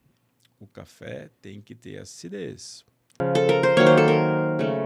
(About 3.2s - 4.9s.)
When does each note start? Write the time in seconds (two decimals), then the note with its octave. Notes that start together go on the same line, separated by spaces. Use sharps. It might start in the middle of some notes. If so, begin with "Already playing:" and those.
Already playing: C#3 F3
3.35 A4
3.49 A#4
3.63 C5
3.77 D#3 F#3 A#3 C#5
3.86 C5
3.97 A4
4.08 A#4
4.59 C#3 A3